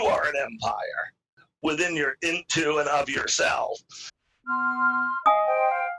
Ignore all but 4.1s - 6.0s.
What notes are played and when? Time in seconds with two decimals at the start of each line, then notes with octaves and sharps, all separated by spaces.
4.47 B3 C6 F6
5.26 D#5 F5 G#5 D#6
5.46 C5 G5
5.71 F5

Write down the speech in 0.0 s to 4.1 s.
are an empire within your into and of yourself.